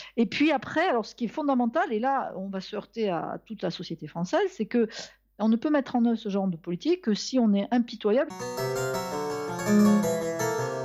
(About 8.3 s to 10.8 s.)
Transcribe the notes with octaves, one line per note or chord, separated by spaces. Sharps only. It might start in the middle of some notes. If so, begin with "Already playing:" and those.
Already playing: F#3
B3
C3 E5
C4 F5
F#3 E5
D3
C#4
F3
C#5
G#3 D5
D5
F3 C#5
E3 B4
E3
A#3 A4
C3